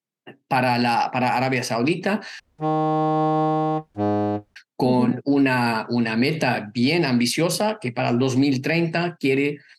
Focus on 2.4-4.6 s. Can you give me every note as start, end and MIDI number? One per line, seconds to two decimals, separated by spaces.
2.61 3.77 51
3.97 4.36 44